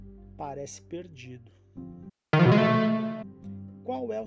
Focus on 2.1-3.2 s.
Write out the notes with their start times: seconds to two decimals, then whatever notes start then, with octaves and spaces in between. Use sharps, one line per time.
2.33 D#3
2.39 F3
2.45 B2
2.52 G#3
2.58 A3